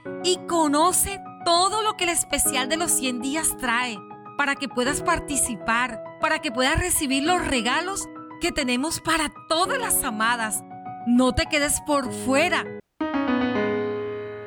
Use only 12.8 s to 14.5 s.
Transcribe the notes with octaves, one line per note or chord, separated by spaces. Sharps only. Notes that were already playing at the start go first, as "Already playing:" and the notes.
D#4
C#4
B3
B3
G#3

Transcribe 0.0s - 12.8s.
y conoce todo lo que el especial de los 100 días trae para que puedas participar, para que puedas recibir los regalos que tenemos para todas las amadas. No te quedes por fuera,